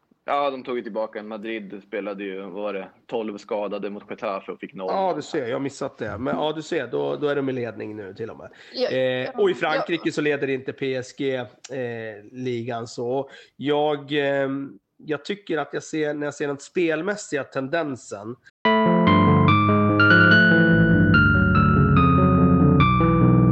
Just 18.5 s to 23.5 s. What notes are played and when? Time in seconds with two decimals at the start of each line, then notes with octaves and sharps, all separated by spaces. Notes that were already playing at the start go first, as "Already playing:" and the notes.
18.65 A3 B5
18.86 F3
19.07 G2 C6
19.27 D3
19.48 G#2 D6
19.69 G#3
19.89 G#2
20.00 F6
20.10 F3 F#6
20.20 F6
20.31 A3 F#6
20.51 E3
20.72 A1
20.94 G2
21.14 D2 F6
21.35 F#3
21.55 D2 E6
21.76 C#3
21.97 F2 D#6
22.18 F#3
22.38 F2
22.60 D3
22.80 B1 D6
23.00 E3
23.21 B1